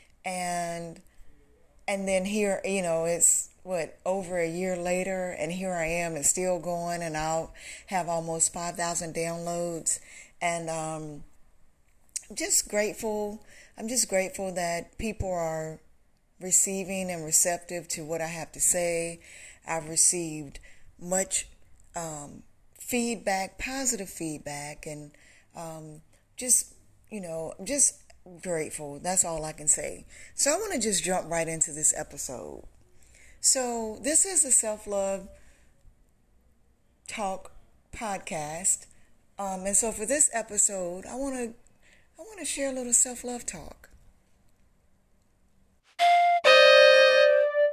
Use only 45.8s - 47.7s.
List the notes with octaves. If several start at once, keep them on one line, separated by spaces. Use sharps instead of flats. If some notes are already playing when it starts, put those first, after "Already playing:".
F5
C5 D5 D#5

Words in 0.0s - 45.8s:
and and then here you know it's what over a year later and here I am it's still going and I'll have almost 5,000 downloads and um just grateful. I'm just grateful that people are receiving and receptive to what I have to say. I've received much um, feedback, positive feedback, and um, just, you know, just grateful. That's all I can say. So I want to just jump right into this episode. So this is a self love talk podcast. Um, and so for this episode, I want to I want to share a little self love talk.